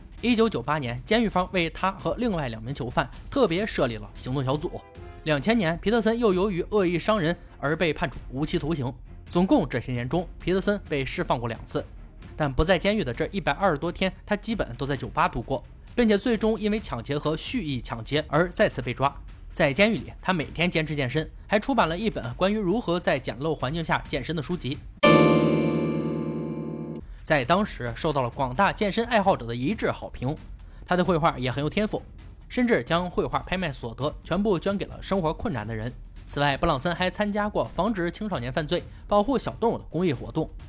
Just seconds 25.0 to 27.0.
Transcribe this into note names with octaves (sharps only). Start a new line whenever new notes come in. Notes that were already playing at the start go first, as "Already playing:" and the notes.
A1 D#2 F3 D4 D5 C6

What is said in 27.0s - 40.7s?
在当时受到了广大健身爱好者的一致好评。他的绘画也很有天赋，甚至将绘画拍卖所得全部捐给了生活困难的人。此外，布朗森还参加过防止青少年犯罪、保护小动物的公益活动。